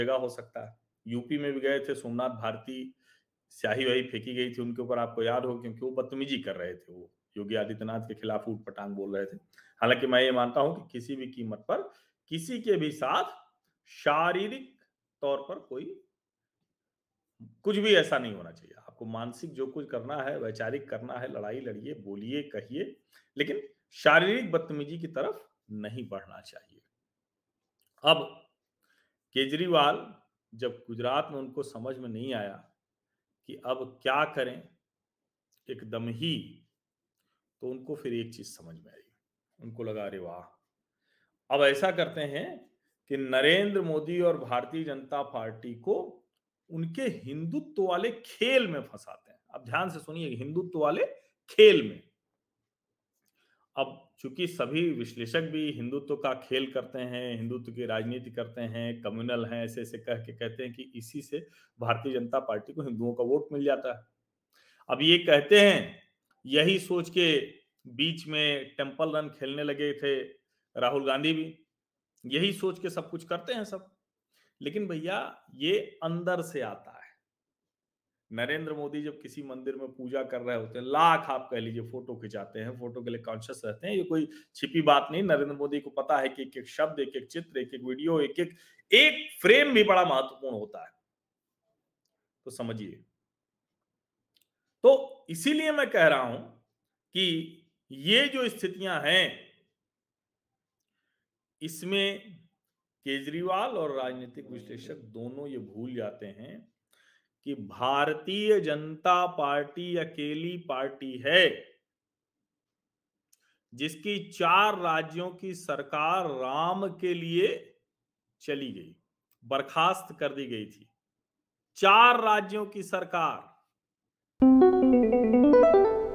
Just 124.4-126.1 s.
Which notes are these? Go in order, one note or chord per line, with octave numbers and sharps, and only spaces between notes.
C4
F#4
F#4
C4
B3
A3
B3
A3
B3
D4
B4
E5
G4
A4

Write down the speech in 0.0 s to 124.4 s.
जगह हो सकता है। यूपी में भी गए थे, सोमनाथ भारती स्याही वही फेंकी गई थी उनके ऊपर, आपको याद हो? क्योंकि वो बदतमीजी कर रहे थे वो। योगी आदित्यनाथ के खिलाफ उठ पटांग बोल रहे थे। हालाँकि मैं ये मानता हूँ कि किसी भी कीमत पर, किसी के भी साथ शारीरिक तौर पर कोई, कुछ भी ऐसा नहीं होना चाहिए। आपको मानसिक जो कुछ करना है, वैचारिक करना है, लड़ाई लड़िए, बोलिए, कहिए, लेकिन शारीरिक बदतमीजी की तरफ़ नहीं बढ़ना चाहिए। अब केजरीवाल, जब गुजरात में उनको समझ में नहीं आया कि अब क्या करें, एकदम ही तो उनको फिर एक चीज़ समझ में आई। उनको लगा, अरे वाह! अब ऐसा करते हैं कि नरेंद्र मोदी और भारतीय जनता पार्टी को उनके हिंदुत्व वाले खेल में फंसाते हैं। अब ध्यान से सुनिए, हिंदुत्व वाले खेल में। अब चूँकि सभी विश्लेषक भी हिंदुत्व का खेल करते हैं, हिंदुत्व की राजनीति करते हैं, कम्युनल हैं, ऐसे ऐसे कह के कहते हैं कि इसी से भारतीय जनता पार्टी को हिंदुओं का वोट मिल जाता है। अब ये कहते हैं, यही सोच के बीच में टेंपल रन खेलने लगे थे राहुल गांधी भी। यही सोच के सब कुछ करते हैं सब। लेकिन भैया ये अंदर से आता है। नरेंद्र मोदी जब किसी मंदिर में पूजा कर रहे होते हैं, लाख आप कह लीजिए फ़ोटो खिंचाते हैं, फ़ोटो के लिए कॉन्शियस रहते हैं, ये कोई छिपी बात नहीं, नरेंद्र मोदी को पता है कि एक एक शब्द, एक एक चित्र, एक एक वीडियो, एक एक एक फ्रेम भी बड़ा महत्वपूर्ण होता है। तो समझिए। तो इसीलिए मैं कह रहा हूँ कि ये जो स्थितियाँ हैं, इसमें केजरीवाल और राजनीतिक विश्लेषक दोनों ये भूल जाते हैं कि भारतीय जनता पार्टी अकेली पार्टी है, जिसकी चार राज्यों की सरकार राम के लिए चली गई, बर्खास्त कर दी गई थी। चार राज्यों की सरकार।